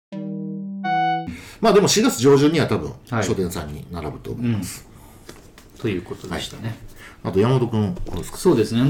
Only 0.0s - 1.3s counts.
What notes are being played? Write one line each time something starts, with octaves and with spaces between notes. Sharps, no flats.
D#3 G3
E3 F#5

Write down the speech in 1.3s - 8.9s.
まあでも4月上旬には多分、はい、書店さんに並ぶと思います、ということでしたね、はい、あと山本君そうですね。